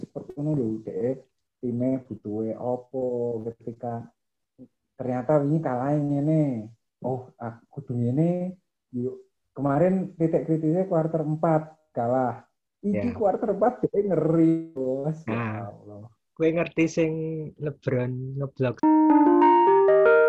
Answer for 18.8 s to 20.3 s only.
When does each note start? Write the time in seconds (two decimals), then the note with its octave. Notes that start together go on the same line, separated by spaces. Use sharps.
18.83 D#4
19.10 D4
19.26 F4
19.42 A#5
19.67 G4
19.88 D#5
20.06 A#4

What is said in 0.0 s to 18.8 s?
cepet ngono lho dhek time butuhe opo ketika ternyata ini kalah ngene. Oh, aku kudu ngene. Yuk kemarin titik kritisnya kuarter 4 kalah. Iki Ya. kuarter 4 dhek ngeri, Bos. Ya Nah. Allah. Kowe ngerti sing LeBron ngeblok